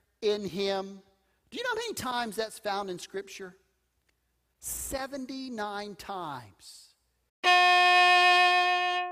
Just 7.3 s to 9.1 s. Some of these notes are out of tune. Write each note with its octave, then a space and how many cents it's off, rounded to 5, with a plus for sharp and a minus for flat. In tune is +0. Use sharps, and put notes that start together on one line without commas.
F4 +45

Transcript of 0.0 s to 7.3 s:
in Him? Do you know how many times that's found in Scripture? 79 times.